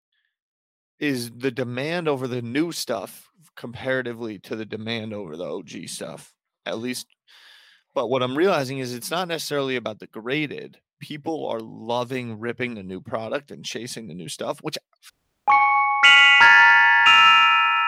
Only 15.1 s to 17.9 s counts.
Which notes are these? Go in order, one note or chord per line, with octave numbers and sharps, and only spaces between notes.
G#5 C#6 C#7
F6 B6 C#7 D#7 F7 F#7
A#5 F6 G#6 A6
E6 D7 D#7 F7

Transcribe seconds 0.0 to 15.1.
Is the demand over the new stuff comparatively to the demand over the OG stuff? At least, but what I'm realizing is it's not necessarily about the graded. People are loving ripping the new product and chasing the new stuff, which